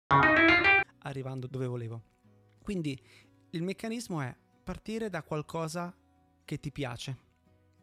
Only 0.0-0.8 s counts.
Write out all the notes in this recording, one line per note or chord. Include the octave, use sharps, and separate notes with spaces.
C#3
D#4
E4
F4
G4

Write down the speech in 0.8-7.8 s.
arrivando dove volevo. Quindi il meccanismo è partire da qualcosa che ti piace,